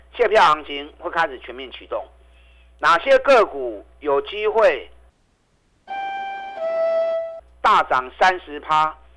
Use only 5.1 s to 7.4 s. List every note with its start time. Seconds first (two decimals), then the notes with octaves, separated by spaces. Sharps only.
5.89 G5
6.59 E5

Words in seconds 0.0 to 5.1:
卸票行情会开始全面启动。哪些个股有机会